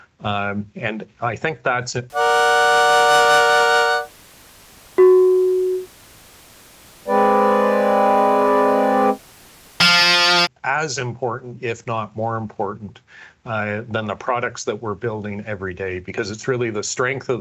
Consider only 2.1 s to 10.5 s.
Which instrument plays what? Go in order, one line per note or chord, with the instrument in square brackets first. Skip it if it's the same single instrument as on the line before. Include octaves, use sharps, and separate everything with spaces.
[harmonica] A#4 D5 F#5
[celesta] F#4
[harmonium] G#3 C4 B4 D5
[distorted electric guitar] F3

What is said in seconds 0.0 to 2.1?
Um, and I think that's